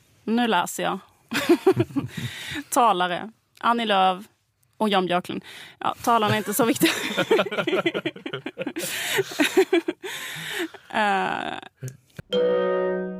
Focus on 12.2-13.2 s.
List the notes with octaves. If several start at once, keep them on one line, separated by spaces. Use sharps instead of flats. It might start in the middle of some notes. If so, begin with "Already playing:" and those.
F#3 D#4 B4